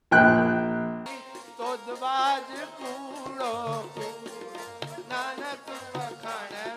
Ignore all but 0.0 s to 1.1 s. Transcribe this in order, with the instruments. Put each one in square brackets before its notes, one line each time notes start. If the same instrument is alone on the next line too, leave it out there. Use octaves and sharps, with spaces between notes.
[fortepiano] A#1 G5 F#6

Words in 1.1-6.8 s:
ਤੁਧ ਬਾਜ ਕੂੜੋ ਨਾਨਕ ਵਖਾਣੈ